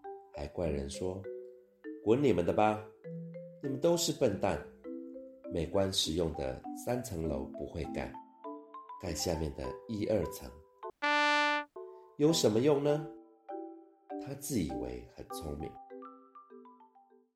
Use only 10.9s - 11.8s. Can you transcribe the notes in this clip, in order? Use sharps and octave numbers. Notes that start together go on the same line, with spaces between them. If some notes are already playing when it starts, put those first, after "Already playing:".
D4